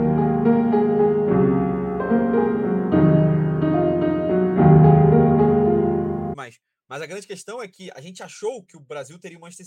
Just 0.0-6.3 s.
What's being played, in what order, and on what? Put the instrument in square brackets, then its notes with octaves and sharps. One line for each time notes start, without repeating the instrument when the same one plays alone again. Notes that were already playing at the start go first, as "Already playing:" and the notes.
Already playing: [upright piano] D#2 D#3 F#3 A#3 A#4
G#3 G#4
A#3 A#4
G#3 G#4
G#3 G#4
C#2 C3 F#3
C5
A#3 A#4
A#4
G#3 G#4
F#3 F#4
F1 F2 D#3 F#3 D#4
D#4
F4
D#4
F#3 F#4
F1 D#2 D#3 F#3 F#4
G#3 G#4
A#3 A#4
G#3 G#4
F4